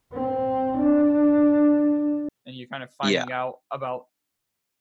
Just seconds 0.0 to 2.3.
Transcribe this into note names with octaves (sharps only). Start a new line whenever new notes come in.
C4
D4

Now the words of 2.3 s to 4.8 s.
and you're kind of finding out about